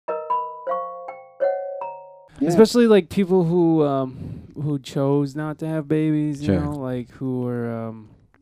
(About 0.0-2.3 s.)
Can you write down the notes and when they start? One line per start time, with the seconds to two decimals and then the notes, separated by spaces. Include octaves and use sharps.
0.08 A#4 B4 D#5 A#5
0.30 B5
0.67 C5 F5 C#6
1.08 G5
1.40 C5 C#5 D#5 F#5
1.81 A#5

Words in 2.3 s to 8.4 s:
Especially like people who um who chose not to have babies, you Sure. know, like who were um